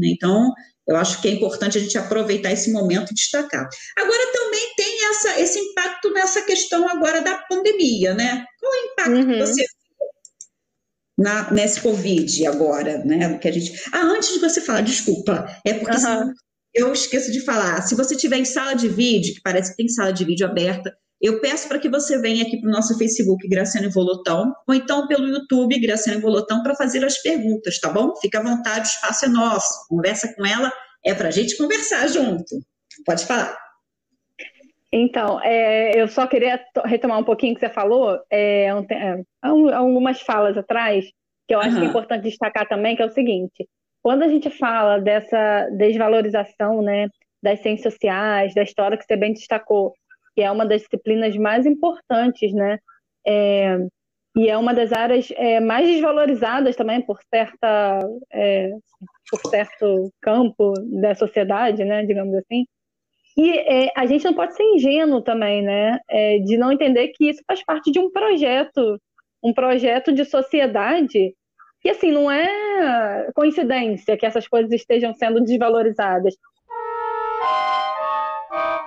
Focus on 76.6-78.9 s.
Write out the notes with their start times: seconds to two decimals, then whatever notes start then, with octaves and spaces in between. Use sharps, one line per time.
76.70 A4 A#4 A#5
77.41 D#5 F#5 G5 C6
77.93 C#5 D#5 A5
78.50 D#4 E4 D#5 G5 C#6 D6